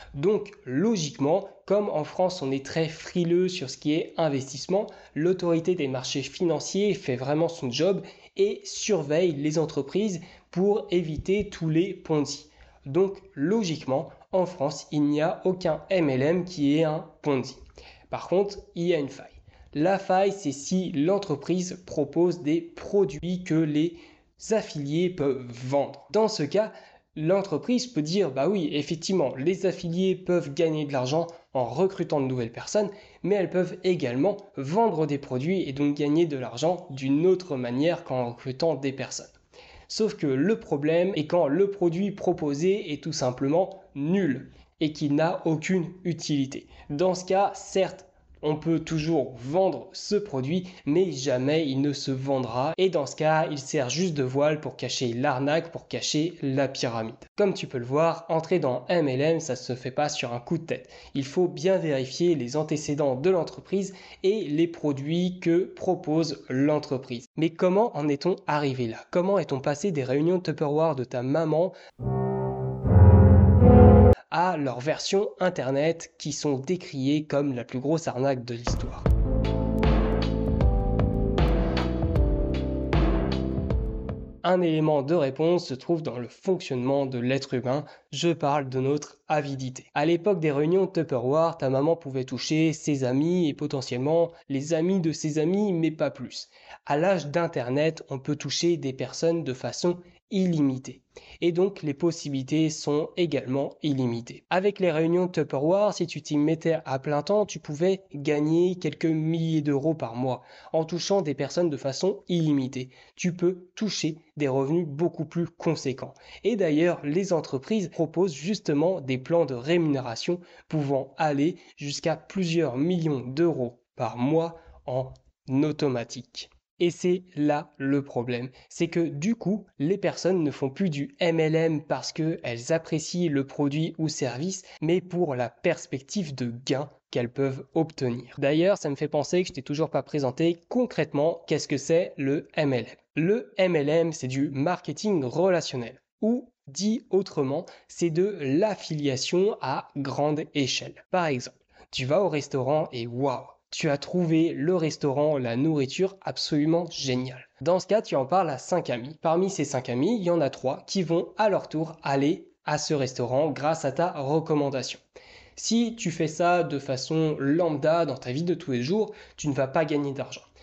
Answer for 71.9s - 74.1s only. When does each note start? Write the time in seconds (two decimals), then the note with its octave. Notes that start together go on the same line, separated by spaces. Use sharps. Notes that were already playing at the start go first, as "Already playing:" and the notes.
72.03 C2
72.82 C2 F2 G#2
73.58 C#2 F#2 A2 F3 B3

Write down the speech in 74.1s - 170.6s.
à leur version internet qui sont décriées comme la plus grosse arnaque de l'histoire? Un élément de réponse se trouve dans le fonctionnement de l'être humain, je parle de notre avidité. À l'époque des réunions Tupperware, ta maman pouvait toucher ses amis et potentiellement les amis de ses amis, mais pas plus. À l'âge d'Internet, on peut toucher des personnes de façon illimitée. Et donc les possibilités sont également illimitées. Avec les réunions Tupperware, si tu t'y mettais à plein temps, tu pouvais gagner quelques milliers d'euros par mois en touchant des personnes de façon illimitée. Tu peux toucher des revenus beaucoup plus conséquents. Et d'ailleurs, les entreprises proposent justement des plans de rémunération pouvant aller jusqu'à plusieurs millions d'euros par mois en automatique. Et c'est là le problème. C'est que du coup, les personnes ne font plus du MLM parce qu'elles apprécient le produit ou service, mais pour la perspective de gain qu'elles peuvent obtenir. D'ailleurs, ça me fait penser que je t'ai toujours pas présenté concrètement qu'est-ce que c'est le MLM. Le MLM, c'est du marketing relationnel ou dit autrement, c'est de l'affiliation à grande échelle. Par exemple, tu vas au restaurant et waouh, tu as trouvé le restaurant, la nourriture absolument génial. Dans ce cas, tu en parles à 5 amis. Parmi ces 5 amis, il y en a 3 qui vont à leur tour aller à ce restaurant grâce à ta recommandation. Si tu fais ça de façon lambda dans ta vie de tous les jours, tu ne vas pas gagner d'argent.